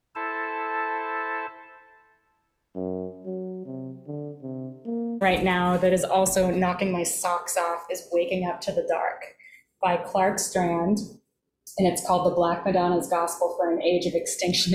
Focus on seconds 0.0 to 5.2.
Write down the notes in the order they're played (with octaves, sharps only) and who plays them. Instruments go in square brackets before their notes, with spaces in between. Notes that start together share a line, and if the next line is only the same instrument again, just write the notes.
[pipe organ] E4 A4 C5 A5
[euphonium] F#2
F#3
C3
D3
C3
A#3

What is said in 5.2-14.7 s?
right now that is also knocking my socks off is Waking Up to the Dark by Clark Strand. And it's called The Black Madonna's Gospel for an Age of Extinction